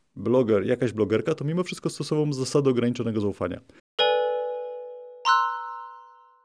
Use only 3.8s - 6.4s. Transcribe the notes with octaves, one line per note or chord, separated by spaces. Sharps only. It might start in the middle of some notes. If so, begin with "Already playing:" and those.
A4 B4 D5 G#5
A#5 C6 E6 F#6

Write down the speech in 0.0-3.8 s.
bloger, jakaś blogerka, to mimo wszystko stosował zasady ograniczonego zaufania.